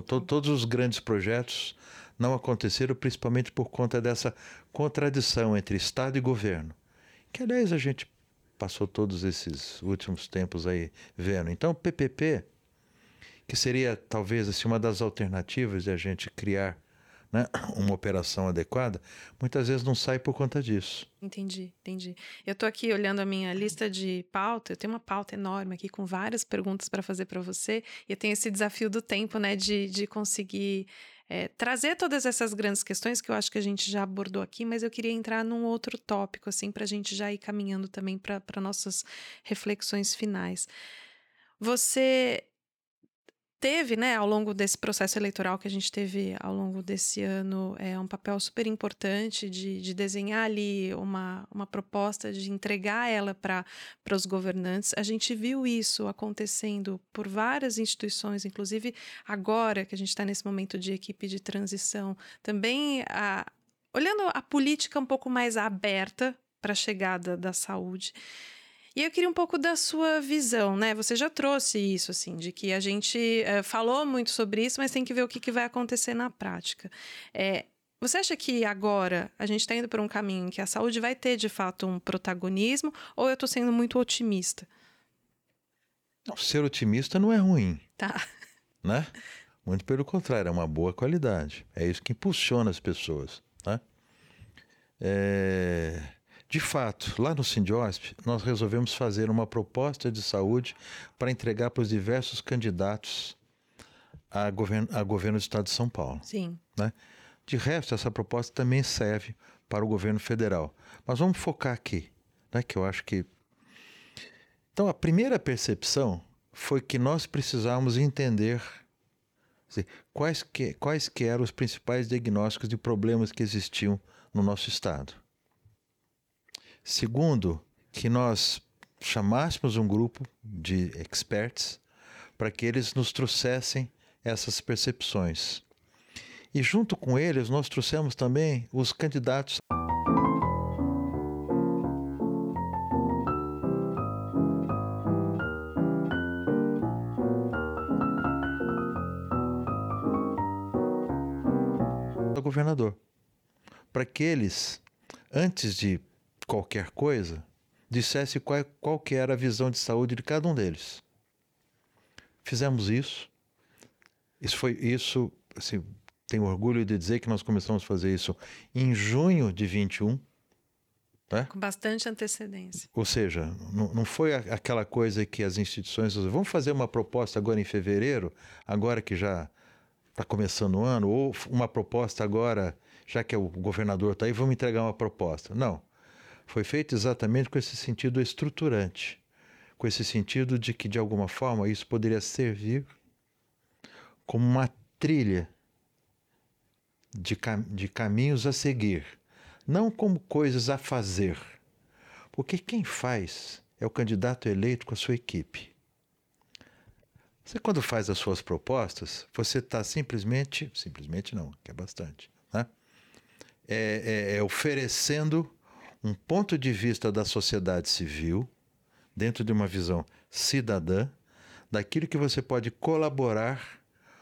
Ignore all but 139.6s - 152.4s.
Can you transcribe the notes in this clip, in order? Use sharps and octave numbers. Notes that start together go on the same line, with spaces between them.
E2 D6
A#5
C#3 E3 A3 C4 D6
B5
C6
E1 B5
E2 C#3
D2
C#3 F3 A#3
C#2
C#3 F3 A3
F1 A#5
A5
E2 C3 F3 A#3 A5
A#5
D2 E6
C3 E3 G3 C4
G#1 D#6
F#2 C#3 E3 G#3
G#1 D#6
G#2 E3 G3
D#2 F6
C#3 E3 G3
F2 F#6
D3 G3 A#3
A#1
A#2 F#3 B3
D#2 F6
E6
C#3 E3 G#3 B3
E6
F6
C#2 E6
F#6
C3 F3 A#3
E6
D#6
F1 D#6
E2 B2 E6
G#1 D#6
D6
F#2 D#3 G#3 C4
C#6
G2 A#5
D#3 F#3 B3
C#2
C3 D#3 G3 B3
B1
A#2 F#3